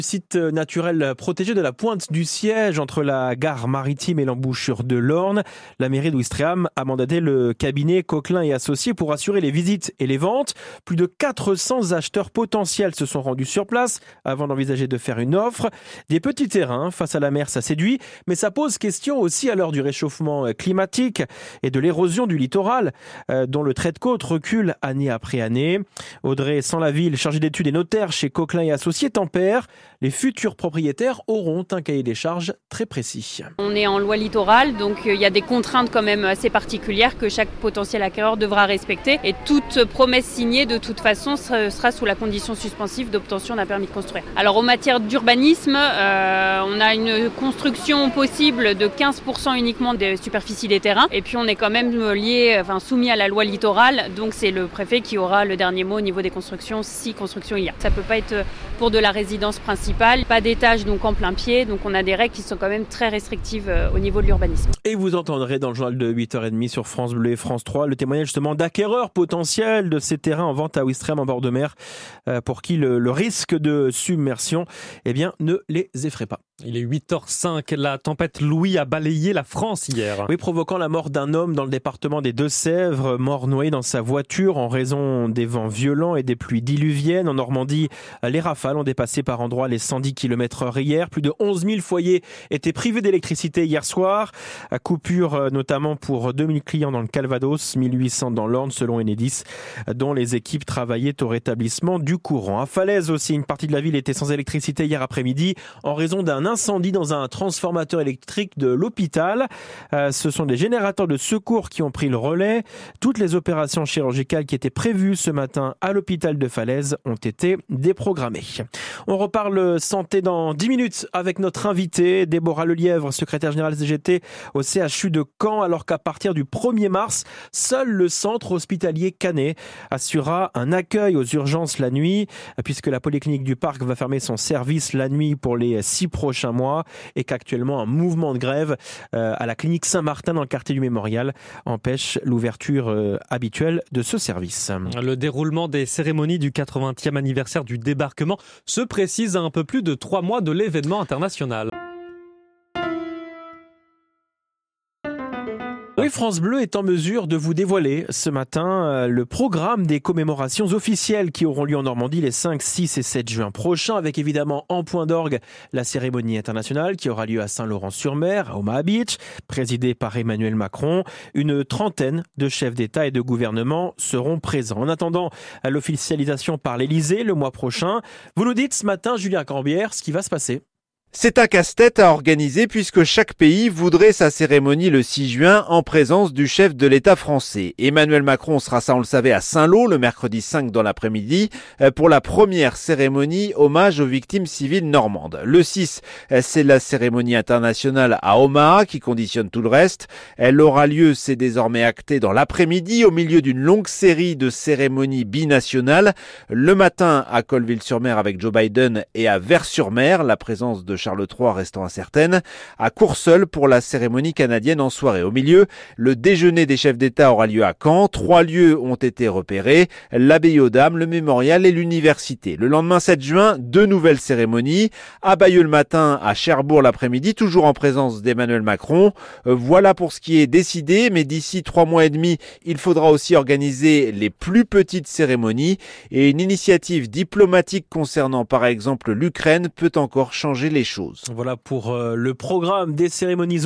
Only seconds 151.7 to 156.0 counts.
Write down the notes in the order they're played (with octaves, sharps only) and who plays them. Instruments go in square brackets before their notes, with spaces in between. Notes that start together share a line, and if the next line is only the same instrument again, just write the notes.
[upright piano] F4
F4
E4
D4
C4
B3
A3
B3